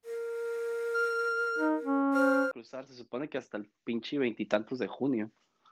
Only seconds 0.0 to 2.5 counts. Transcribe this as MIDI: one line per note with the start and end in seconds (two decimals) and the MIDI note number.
0.05 1.96 70
0.94 1.67 89
1.59 1.76 63
1.84 2.43 61
2.14 2.48 72
2.14 2.49 89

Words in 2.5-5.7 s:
cruzar. Se supone que hasta el pinche veintitantos de junio